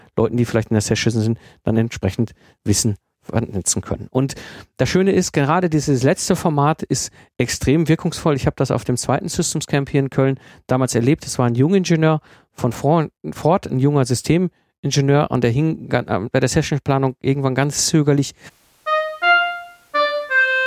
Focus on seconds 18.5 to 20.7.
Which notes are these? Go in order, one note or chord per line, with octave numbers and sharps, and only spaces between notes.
D#5
F5
D5
C5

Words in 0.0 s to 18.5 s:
Leuten, die vielleicht in der Session sind, dann entsprechend Wissen vernetzen können. Und das Schöne ist, gerade dieses letzte Format ist extrem wirkungsvoll. Ich habe das auf dem zweiten Systems Camp hier in Köln damals erlebt. Es war ein Jungingenieur von Ford, ein junger Systemingenieur und der hing äh, bei der Sessionplanung irgendwann ganz zögerlich